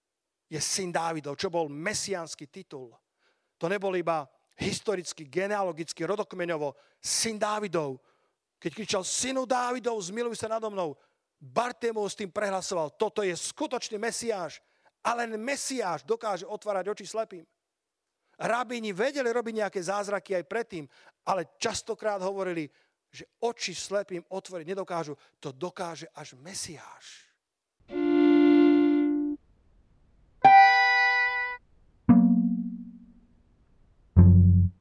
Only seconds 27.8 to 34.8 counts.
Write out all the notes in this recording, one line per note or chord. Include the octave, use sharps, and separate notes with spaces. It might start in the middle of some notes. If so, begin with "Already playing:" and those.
D4 F4
B4 G5
F#3 A#3 B3
F#1 F#2 F3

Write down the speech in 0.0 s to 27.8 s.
je syn Dávidov, čo bol mesiánsky titul. To nebol iba historicky, genealogicky, rodokmeňovo syn Dávidov. Keď kričal, synu Dávidov, zmiluj sa nado mnou, Bartimus tým prehlasoval, toto je skutočný mesiáš a len mesiáš dokáže otvárať oči slepým. Rabíni vedeli robiť nejaké zázraky aj predtým, ale častokrát hovorili, že oči slepým otvoriť nedokážu, to dokáže až Mesiáš.